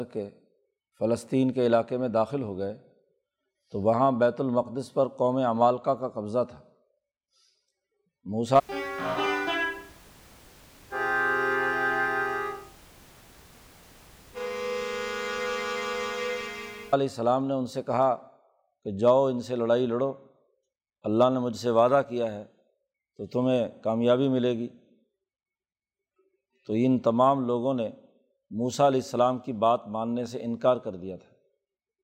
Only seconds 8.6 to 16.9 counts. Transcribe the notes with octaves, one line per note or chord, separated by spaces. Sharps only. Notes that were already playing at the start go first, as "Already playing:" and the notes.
C#4 G4
F2 B2 A#3
B3 D4 G4
E4
C3 F4 G4 G#4 G5
G#3 A#3 B4